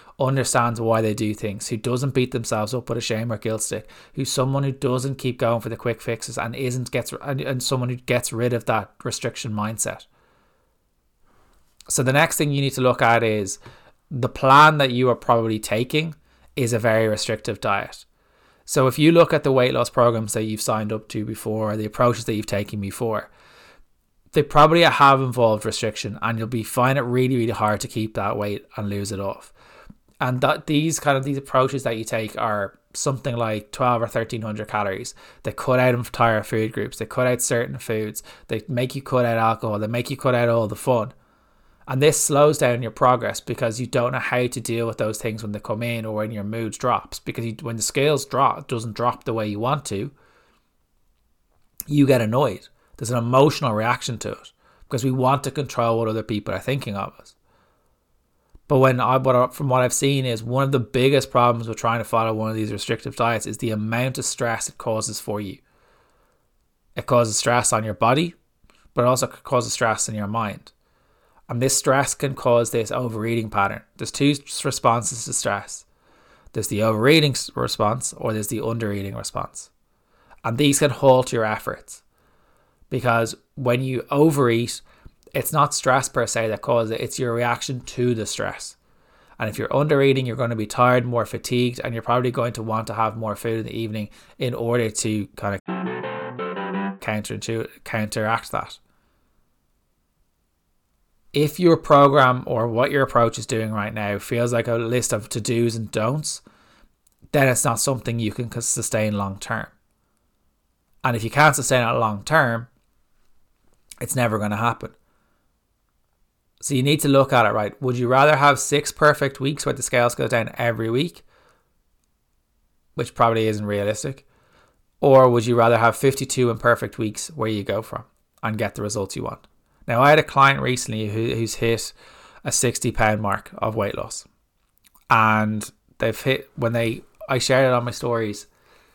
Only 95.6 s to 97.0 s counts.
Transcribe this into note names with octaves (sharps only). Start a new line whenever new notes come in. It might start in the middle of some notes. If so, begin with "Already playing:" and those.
F#3 E4 G4
B2 F#4 A4
B2 A4 C5
B2
F#3 A4 C5
F#3 G4 B4
G3 G4 B4